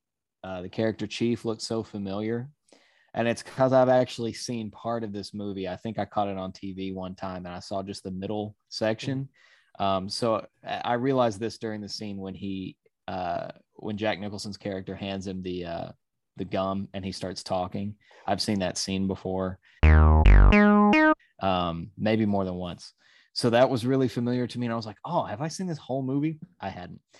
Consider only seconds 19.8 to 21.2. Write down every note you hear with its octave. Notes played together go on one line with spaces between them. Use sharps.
D#2
G1
G#3
D#4